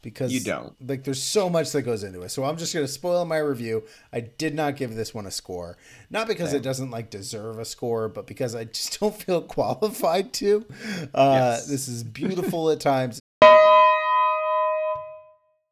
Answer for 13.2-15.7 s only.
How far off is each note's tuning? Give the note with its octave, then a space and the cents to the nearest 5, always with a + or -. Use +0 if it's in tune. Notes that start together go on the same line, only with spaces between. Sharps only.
D#5 +0 B5 +30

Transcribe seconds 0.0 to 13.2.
Because you don't. Like, there's so much that goes into it. So I'm just going to spoil my review. I did not give this one a score, not because it doesn't like deserve a score, but because I just don't feel qualified to. Uh, yes. This is beautiful at times.